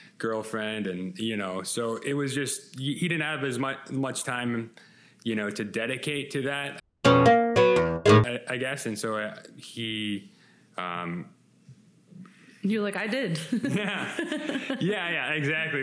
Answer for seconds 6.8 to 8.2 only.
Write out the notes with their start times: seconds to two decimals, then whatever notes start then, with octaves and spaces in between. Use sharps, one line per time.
7.05 F2 B2 C#4
7.26 A#3
7.56 F#3 B3
7.76 E2
8.06 A2 D#3 G#3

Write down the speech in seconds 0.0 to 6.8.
girlfriend, and you know, so it was just he, he didn't have as much much time, you know, to dedicate to that.